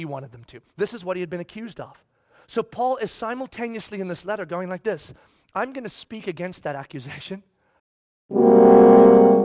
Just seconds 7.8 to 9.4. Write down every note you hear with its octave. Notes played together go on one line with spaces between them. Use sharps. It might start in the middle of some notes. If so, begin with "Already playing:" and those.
C3 G3 G#3 A#3 F#4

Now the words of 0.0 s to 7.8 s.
wanted them to. This is what he had been accused of. So Paul is simultaneously in this letter going like this I'm going to speak against that accusation.